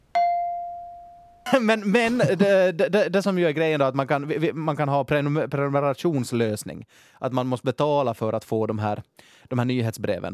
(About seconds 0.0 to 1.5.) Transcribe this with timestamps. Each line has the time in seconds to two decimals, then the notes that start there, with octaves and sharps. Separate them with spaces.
0.15 F5